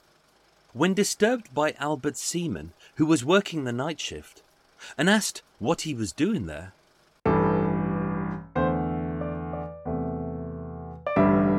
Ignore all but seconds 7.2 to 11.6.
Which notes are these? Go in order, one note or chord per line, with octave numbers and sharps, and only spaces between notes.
A1 G2 E3 G3 A4
E2 D3 A3 C5
D5
D5
E2 C3 A3
D5
A1 G2 D3 G3 E5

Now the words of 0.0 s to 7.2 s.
When disturbed by Albert Seaman, who was working the night shift, and asked what he was doing there,